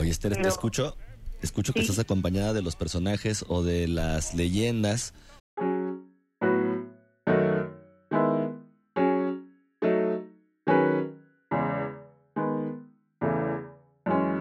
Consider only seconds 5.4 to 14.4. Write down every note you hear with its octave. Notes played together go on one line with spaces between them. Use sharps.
F#3 C#4 G#4
A2 F#3 B3 F#4 B4
F#2 D#3 A3 D#4 F#4
D#3 G#3 B3 E4
F#3 C#4 G#4
F#3 A3 D#4
D#3 F#3 C#4 G#4 B4
E2 C#3 G#3
D#3 G#3 B3
E2 C#3 E3 A3
F#2 E3 G#3 C#4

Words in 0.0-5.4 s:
Oye, Esther, te escucho, escucho que estás acompañada de los personajes o de las leyendas